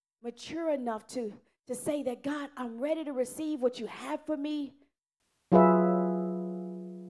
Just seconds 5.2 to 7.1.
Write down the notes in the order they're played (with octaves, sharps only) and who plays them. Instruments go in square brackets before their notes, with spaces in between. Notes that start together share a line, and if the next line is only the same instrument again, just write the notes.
[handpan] F#3 F4 G#4 B4 E5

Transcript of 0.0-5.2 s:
mature enough to, to say that, God, I'm ready to receive what you have for me.